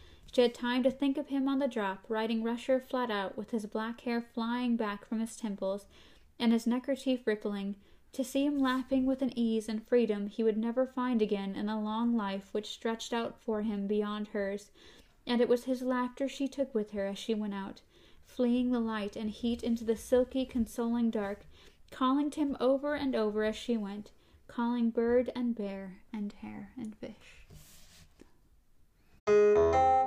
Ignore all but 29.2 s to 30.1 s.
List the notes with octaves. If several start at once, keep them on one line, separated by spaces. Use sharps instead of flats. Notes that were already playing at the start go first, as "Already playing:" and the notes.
G#3
E2
C4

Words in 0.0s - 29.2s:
She had time to think of him on the drop, riding Rusher flat out, with his black hair flying back from his temples, and his neckerchief rippling, to see him laughing with an ease and freedom he would never find again in the long life which stretched out for him beyond hers, and it was his laughter she took with her as she went out, fleeing the light and heat into the silky, consoling dark, calling to him over and over as she went calling bird and bear and hare and fish.